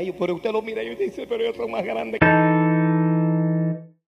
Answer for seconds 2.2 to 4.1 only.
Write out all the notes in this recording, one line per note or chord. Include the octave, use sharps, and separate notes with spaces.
E3 D#4 A4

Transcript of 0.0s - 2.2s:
ellos. Pero usted lo mira y dice, pero ellos son más grandes